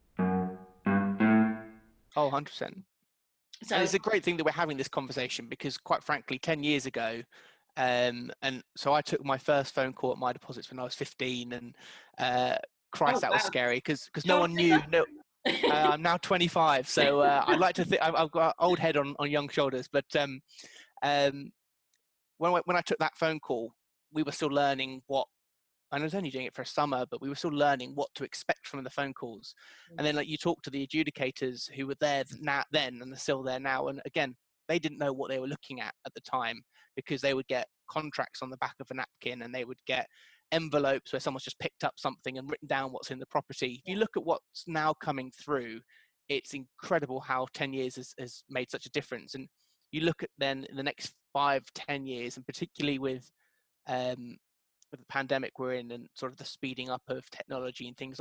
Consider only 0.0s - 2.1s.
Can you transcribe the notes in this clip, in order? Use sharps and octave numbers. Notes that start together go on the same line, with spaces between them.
F#2
G2
A2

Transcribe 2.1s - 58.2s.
Oh, 100%. So and it's a great thing that we're having this conversation because, quite frankly, 10 years ago, um, and so I took my first phone call at mydeposits when I was 15, and uh, Christ, oh, that wow. was scary because because no one knew. No, uh, I'm now 25, so uh, I'd like to think I've got old head on, on young shoulders. But um, um, when when I took that phone call, we were still learning what and I was only doing it for a summer, but we were still learning what to expect from the phone calls. And then, like you talk to the adjudicators who were there now, then and are still there now, and again, they didn't know what they were looking at at the time because they would get contracts on the back of a napkin and they would get envelopes where someone's just picked up something and written down what's in the property. If you look at what's now coming through, it's incredible how 10 years has, has made such a difference. And you look at then in the next five, 10 years, and particularly with um, with the pandemic we're in and sort of the speeding up of technology and things